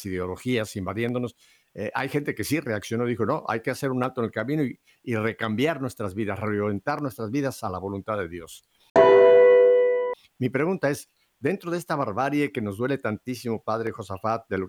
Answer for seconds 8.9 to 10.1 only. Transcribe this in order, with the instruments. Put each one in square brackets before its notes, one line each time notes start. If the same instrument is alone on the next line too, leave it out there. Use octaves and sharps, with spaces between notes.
[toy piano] G4 E5 [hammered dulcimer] B4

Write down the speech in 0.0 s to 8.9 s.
ideologías invadiéndonos. Eh, hay gente que sí reaccionó, dijo, no, hay que hacer un alto en el camino y, y recambiar nuestras vidas, reorientar nuestras vidas a la voluntad de Dios.